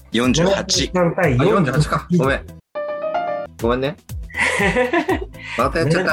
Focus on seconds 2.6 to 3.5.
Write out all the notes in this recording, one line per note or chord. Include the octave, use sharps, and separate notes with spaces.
D5
D5
D#5
F5
D5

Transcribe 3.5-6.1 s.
ごめんね。またやっちゃった。